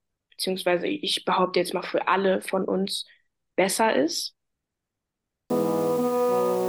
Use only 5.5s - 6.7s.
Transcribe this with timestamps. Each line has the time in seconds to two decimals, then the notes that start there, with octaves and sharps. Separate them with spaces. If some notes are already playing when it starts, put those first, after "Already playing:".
Already playing: G#2 E3 G#3 B3
5.99 B3
6.27 B2 F#3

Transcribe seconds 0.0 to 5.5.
beziehungsweise ich behaupte jetzt mal für alle von uns besser ist,